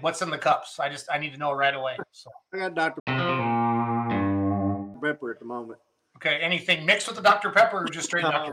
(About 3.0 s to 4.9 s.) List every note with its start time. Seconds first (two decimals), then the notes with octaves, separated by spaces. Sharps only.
3.08 C3
3.18 F3
3.29 C3
3.38 A#2
4.11 G2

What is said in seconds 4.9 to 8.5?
Pepper at the moment. okay, anything mixed with the Dr. Pepper or just straight Dr.